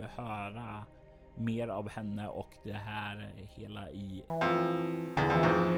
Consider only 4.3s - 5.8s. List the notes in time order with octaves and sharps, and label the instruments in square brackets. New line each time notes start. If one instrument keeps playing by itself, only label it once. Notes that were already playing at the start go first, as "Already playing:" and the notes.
Already playing: [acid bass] E3
[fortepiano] F2
[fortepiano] E2 [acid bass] D3
[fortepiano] F2
[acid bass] E3
[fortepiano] E2 G#2
[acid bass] F3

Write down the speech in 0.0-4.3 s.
höra mer av henne och det här hela i